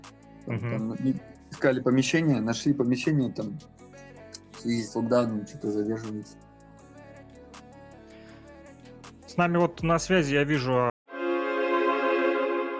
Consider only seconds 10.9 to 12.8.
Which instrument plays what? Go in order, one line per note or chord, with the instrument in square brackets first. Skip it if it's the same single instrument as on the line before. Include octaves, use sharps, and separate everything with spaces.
[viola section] C#4 F4 G#4 C5